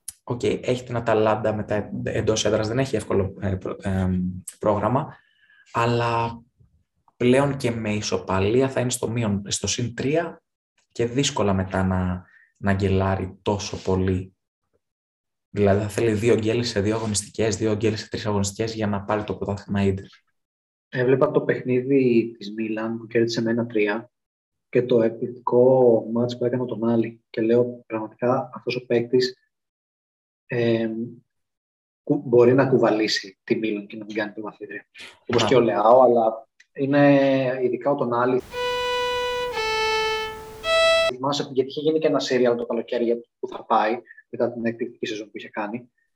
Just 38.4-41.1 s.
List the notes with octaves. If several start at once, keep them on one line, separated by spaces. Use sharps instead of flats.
B4
A4
E5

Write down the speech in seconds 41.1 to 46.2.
Θυμάσαι γιατί είχε γίνει και ένα σύριαλ το καλοκαίρι που θα πάει μετά την εκπληκτική σεζόν που είχε κάνει.